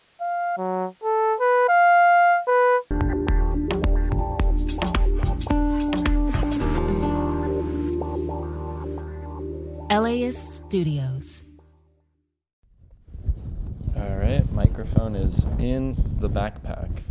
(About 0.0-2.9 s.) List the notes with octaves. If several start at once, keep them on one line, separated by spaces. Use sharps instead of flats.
F5
F#3
A4
B4
F5
B4